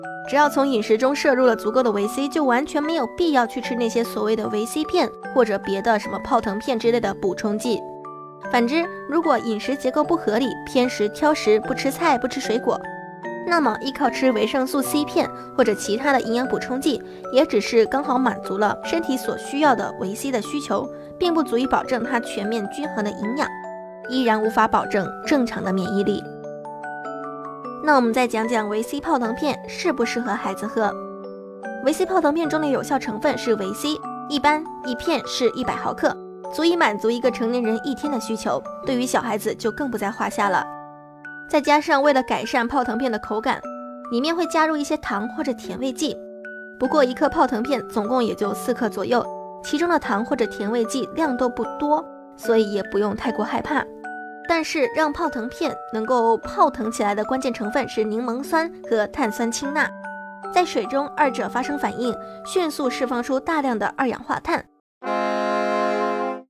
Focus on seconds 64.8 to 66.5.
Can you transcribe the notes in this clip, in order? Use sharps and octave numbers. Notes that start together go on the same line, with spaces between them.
G#3 C4 F4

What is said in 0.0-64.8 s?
只要从饮食中摄入了足够的维 C，就完全没有必要去吃那些所谓的维 C 片或者别的什么泡腾片之类的补充剂。反之，如果饮食结构不合理、偏食、挑食、不吃菜、不吃水果，那么依靠吃维生素 C 片或者其他的营养补充剂，也只是刚好满足了身体所需要的维 C 的需求，并不足以保证它全面均衡的营养，依然无法保证正常的免疫力。那我们再讲讲维 C 泡腾片适不适合孩子喝。维 C 泡腾片中的有效成分是维 C，一般一片是一百毫克，足以满足一个成年人一天的需求，对于小孩子就更不在话下了。再加上为了改善泡腾片的口感，里面会加入一些糖或者甜味剂。不过一颗泡腾片总共也就四克左右，其中的糖或者甜味剂量都不多，所以也不用太过害怕。但是让泡腾片能够泡腾起来的关键成分是柠檬酸和碳酸氢钠，在水中二者发生反应，迅速释放出大量的二氧化碳，